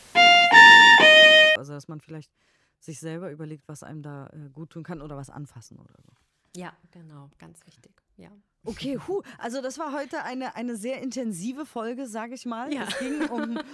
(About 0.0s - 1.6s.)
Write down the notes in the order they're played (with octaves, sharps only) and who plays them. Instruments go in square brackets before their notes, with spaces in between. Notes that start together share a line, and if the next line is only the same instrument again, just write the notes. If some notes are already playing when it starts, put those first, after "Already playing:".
[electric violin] F5
A#5 A6
D#5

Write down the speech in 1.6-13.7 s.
Also dass man vielleicht sich selber überlegt, was einem da äh, gut tun kann oder was anfassen oder so. Ja, genau, ganz wichtig. Ja. Okay, hu, also das war heute eine, eine sehr intensive Folge, sage ich mal. Ja. Es ging um,